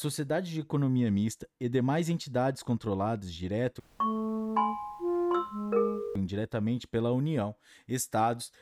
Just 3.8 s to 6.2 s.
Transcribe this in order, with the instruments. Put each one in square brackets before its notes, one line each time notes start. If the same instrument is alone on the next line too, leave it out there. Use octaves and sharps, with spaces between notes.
[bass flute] A3 [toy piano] C#6
[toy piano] G#5 B5 C6
[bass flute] F4
[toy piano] C6 E6
[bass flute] G#3
[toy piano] G#4 A#4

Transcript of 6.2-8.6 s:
ou indiretamente pela União, Estados,